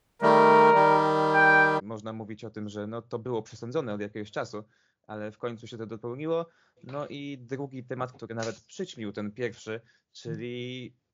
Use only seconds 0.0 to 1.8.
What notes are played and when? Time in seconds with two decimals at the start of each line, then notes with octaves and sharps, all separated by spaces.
0.22 D#3 G3 A3 A#4
0.74 D#3 G3
1.34 G5